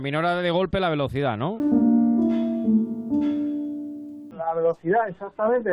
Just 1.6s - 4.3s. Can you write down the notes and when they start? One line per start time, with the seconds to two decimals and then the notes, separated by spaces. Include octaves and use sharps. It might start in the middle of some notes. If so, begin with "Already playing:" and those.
Already playing: D4
1.72 A#3
2.17 E4
2.64 A3
3.10 D4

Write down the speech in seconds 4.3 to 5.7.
la velocidad, exactamente.